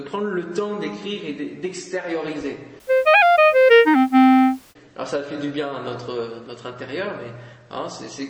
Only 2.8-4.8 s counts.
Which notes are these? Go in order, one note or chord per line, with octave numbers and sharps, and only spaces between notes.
C5
D#5
G#5
F5
D#5
C5
A#4
D#4
C4
C4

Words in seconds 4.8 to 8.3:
Alors ça fait du bien à notre, intérieur, mais hein, c'est